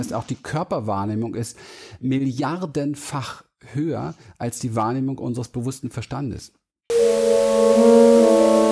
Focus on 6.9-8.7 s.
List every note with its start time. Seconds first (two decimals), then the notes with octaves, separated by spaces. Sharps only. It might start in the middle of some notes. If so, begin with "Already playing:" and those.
Already playing: A#4
6.98 A3 C#5
7.22 A3 C#5
7.46 A#4
7.69 A#3 C#5
7.92 C#5
8.16 A3 E4
8.39 D5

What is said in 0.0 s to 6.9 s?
heißt, auch die Körperwahrnehmung ist milliardenfach höher als die Wahrnehmung unseres bewussten Verstandes.